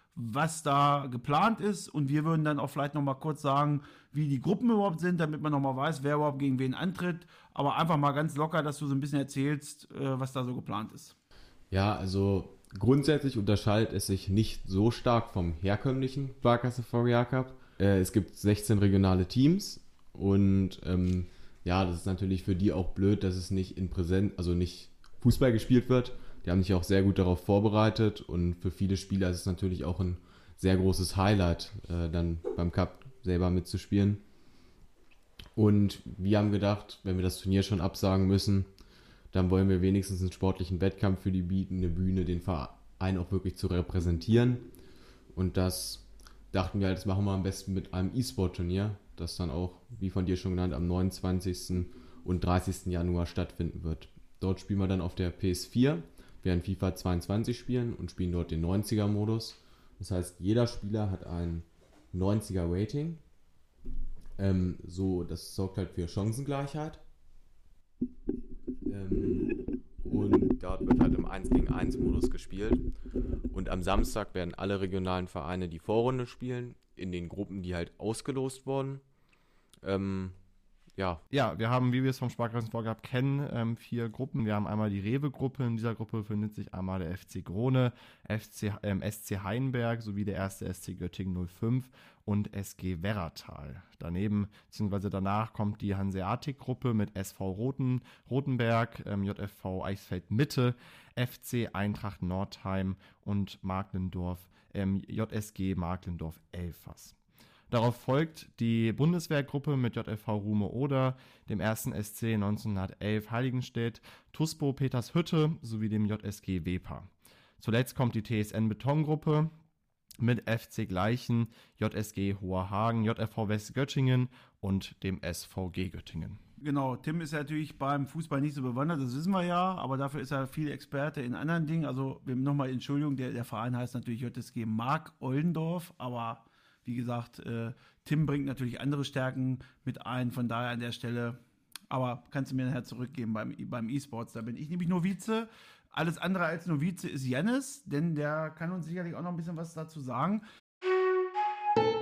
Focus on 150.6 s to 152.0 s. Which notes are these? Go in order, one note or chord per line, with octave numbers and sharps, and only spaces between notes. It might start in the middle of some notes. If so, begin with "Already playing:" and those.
F#4
G#5
A4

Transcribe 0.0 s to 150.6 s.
was da geplant ist. Und wir würden dann auch vielleicht nochmal kurz sagen, wie die Gruppen überhaupt sind, damit man nochmal weiß, wer überhaupt gegen wen antritt. Aber einfach mal ganz locker, dass du so ein bisschen erzählst, äh, was da so geplant ist. Ja, also grundsätzlich unterscheidet es sich nicht so stark vom herkömmlichen Sparkasse VGA Cup. Äh, es gibt 16 regionale Teams und ähm, ja, das ist natürlich für die auch blöd, dass es nicht in Präsenz, also nicht Fußball gespielt wird. Die haben sich auch sehr gut darauf vorbereitet und für viele Spieler ist es natürlich auch ein sehr großes Highlight, äh, dann beim Cup selber mitzuspielen. Und wir haben gedacht, wenn wir das Turnier schon absagen müssen, dann wollen wir wenigstens einen sportlichen Wettkampf für die bieten, eine Bühne, den Verein auch wirklich zu repräsentieren. Und das dachten wir halt, das machen wir am besten mit einem E-Sport-Turnier, das dann auch, wie von dir schon genannt, am 29. und 30. Januar stattfinden wird. Dort spielen wir dann auf der PS4, werden FIFA 22 spielen und spielen dort den 90er-Modus. Das heißt, jeder Spieler hat ein 90er-Rating. Ähm, so, das sorgt halt für Chancengleichheit. Ähm, und dort wird halt im 1 gegen 1 Modus gespielt. Und am Samstag werden alle regionalen Vereine die Vorrunde spielen, in den Gruppen, die halt ausgelost wurden. Ähm, ja. Ja, wir haben, wie wir es vom Sparkassenvorgab kennen, ähm, vier Gruppen. Wir haben einmal die Rewe-Gruppe. In dieser Gruppe befindet sich einmal der FC Krone, FC, ähm, SC Heinberg sowie der erste SC Göttingen 05 und SG Werratal. Daneben, beziehungsweise danach kommt die Hanseatic-Gruppe mit SV Roten, Rotenberg, ähm, JFV Eichsfeld Mitte, FC Eintracht Nordheim und Marklendorf, ähm, JSG Marklendorf Elfers. Darauf folgt die Bundeswehrgruppe mit JFV Rume Oder, dem ersten SC 1911 Heiligenstedt, TUSPO Petershütte sowie dem JSG Wepa. Zuletzt kommt die TSN Betongruppe mit FC Gleichen, JSG Hoherhagen, JFV West Göttingen und dem SVG Göttingen. Genau, Tim ist ja natürlich beim Fußball nicht so bewandert, das wissen wir ja, aber dafür ist er viel Experte in anderen Dingen. Also nochmal Entschuldigung, der, der Verein heißt natürlich JSG Mark Oldendorf, aber wie gesagt, äh, Tim bringt natürlich andere Stärken mit ein, von daher an der Stelle, aber kannst du mir nachher zurückgeben beim, beim E-Sports, da bin ich nämlich nur Vize. Alles andere als Novize ist Jannis, denn der kann uns sicherlich auch noch ein bisschen was dazu sagen.